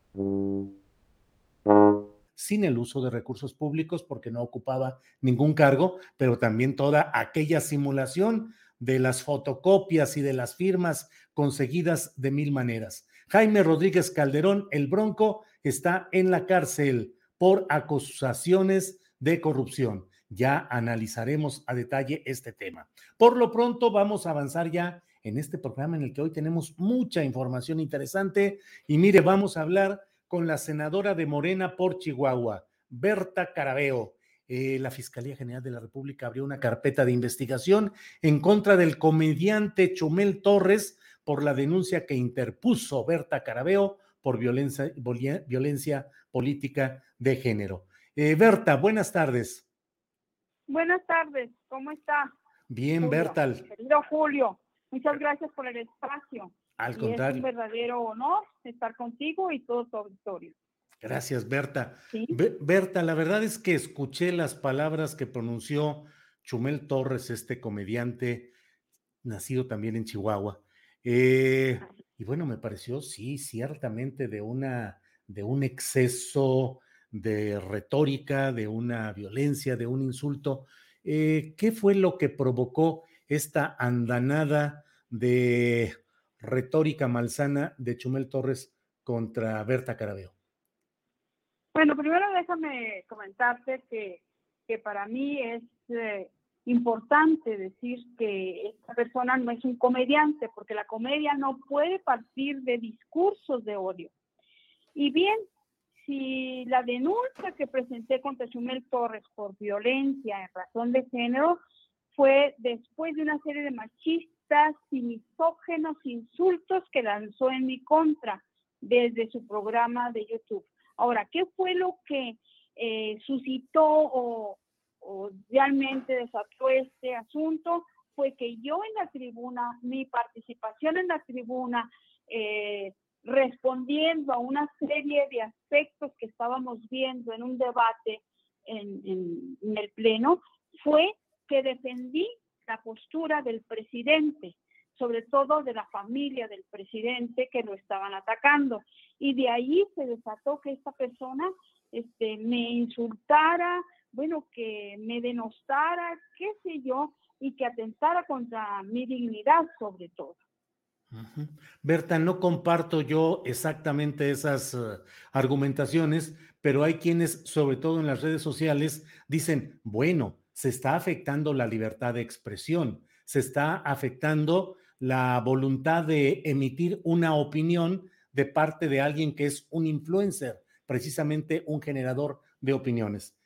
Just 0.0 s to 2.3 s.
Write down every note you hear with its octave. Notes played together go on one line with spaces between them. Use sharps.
G2
G#2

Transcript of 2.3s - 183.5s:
sin el uso de recursos públicos porque no ocupaba ningún cargo, pero también toda aquella simulación de las fotocopias y de las firmas conseguidas de mil maneras. Jaime Rodríguez Calderón, el Bronco, está en la cárcel por acusaciones de corrupción. Ya analizaremos a detalle este tema. Por lo pronto, vamos a avanzar ya en este programa en el que hoy tenemos mucha información interesante. Y mire, vamos a hablar con la senadora de Morena por Chihuahua, Berta Carabeo. Eh, la Fiscalía General de la República abrió una carpeta de investigación en contra del comediante Chumel Torres por la denuncia que interpuso Berta Carabeo por violencia, política de género. Eh, Berta, buenas tardes. Buenas tardes, ¿cómo está? Bien, Bertal. Querido Julio, muchas gracias por el espacio. Al contrario. Es un verdadero honor estar contigo y todo tu auditorio. Gracias, Berta. Berta, la verdad es que escuché las palabras que pronunció Chumel Torres, este comediante nacido también en Chihuahua. Eh, y bueno, me pareció, sí, ciertamente de una, de un exceso de retórica, de una violencia, de un insulto. Eh, ¿Qué fue lo que provocó esta andanada de retórica malsana de Chumel Torres contra Berta Carabeo? Bueno, primero déjame comentarte que, que para mí es eh, importante decir que esta persona no es un comediante, porque la comedia no puede partir de discursos de odio. Y bien, si la denuncia que presenté contra Chumel Torres por violencia en razón de género fue después de una serie de machistas y misógenos insultos que lanzó en mi contra desde su programa de YouTube. Ahora, ¿qué fue lo que eh, suscitó o, realmente desató este asunto? Fue que yo en la tribuna, mi participación en la tribuna, eh, respondiendo a una serie de aspectos que estábamos viendo en un debate en, en, el Pleno, fue que defendí la postura del presidente, sobre todo de la familia del presidente que lo estaban atacando. Y de ahí se desató que esta persona este, me insultara, bueno, que me denostara, qué sé yo, y que atentara contra mi dignidad sobre todo. Berta, no comparto yo exactamente esas eh, argumentaciones, pero hay quienes, sobre todo en las redes sociales, dicen, bueno, se está afectando la libertad de expresión, se está afectando la voluntad de emitir una opinión de parte de alguien que es un influencer, precisamente un generador de opiniones.